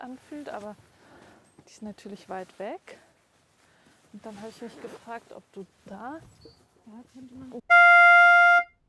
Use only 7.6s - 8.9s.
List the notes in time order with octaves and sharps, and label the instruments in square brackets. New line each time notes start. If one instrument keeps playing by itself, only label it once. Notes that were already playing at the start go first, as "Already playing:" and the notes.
[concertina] F5